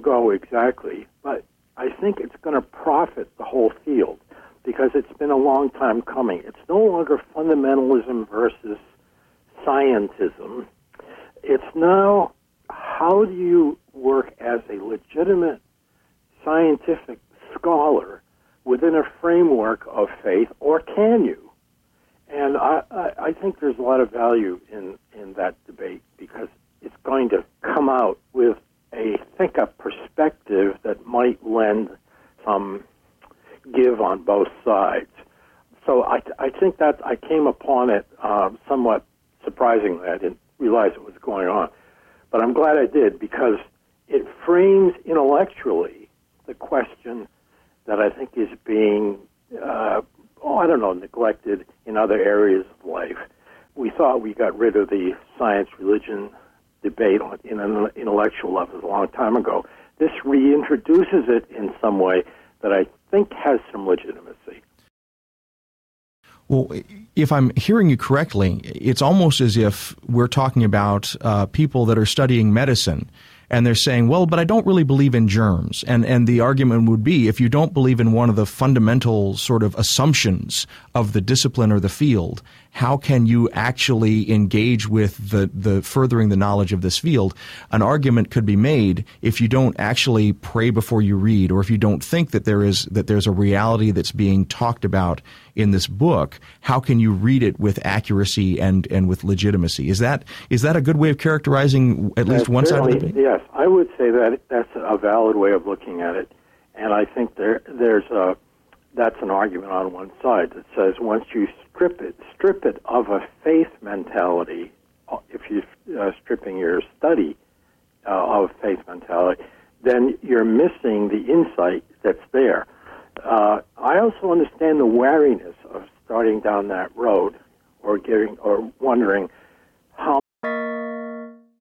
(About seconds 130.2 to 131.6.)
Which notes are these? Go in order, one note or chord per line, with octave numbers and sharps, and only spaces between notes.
A#3 A#4 D#5 C#6 A6 B6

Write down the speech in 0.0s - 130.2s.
to go exactly, but I think it's going to profit the whole field because it's been a long time coming. It's no longer fundamentalism versus scientism. It's now how do you work as a legitimate scientific scholar within a framework of faith, or can you? And I, I, I think there's a lot of value in, in that debate because it's going to come out with a think up perspective that might lend some give on both sides. So I, I think that I came upon it um, somewhat surprisingly. I didn't realize it was going on, but I'm glad I did because it frames intellectually the question that I think is being, uh, oh, I don't know, neglected in other areas of life. We thought we got rid of the science religion debate on, in an intellectual level a long time ago. This reintroduces it in some way that I think has some legitimacy. Well, if I'm hearing you correctly, it's almost as if we're talking about uh, people that are studying medicine and they're saying, well, but I don't really believe in germs. And, and the argument would be if you don't believe in one of the fundamental sort of assumptions of the discipline or the field, how can you actually engage with the, the furthering the knowledge of this field? An argument could be made if you don't actually pray before you read, or if you don't think that there is, that there's a reality that's being talked about in this book, how can you read it with accuracy and, and with legitimacy? Is that, is that a good way of characterizing at least one side of the debate? Yes, I would say that that's a valid way of looking at it, and I think there there's a that's an argument on one side that says once you strip it strip it of a faith mentality, uh, if you're uh, stripping your study uh, of faith mentality, then you're missing the insight that's there. Uh, I also understand the wariness of starting down that road, or getting or wondering how